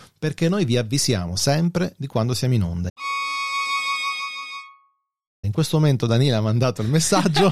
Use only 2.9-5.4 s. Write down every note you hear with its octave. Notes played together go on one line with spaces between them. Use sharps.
C#6 D#6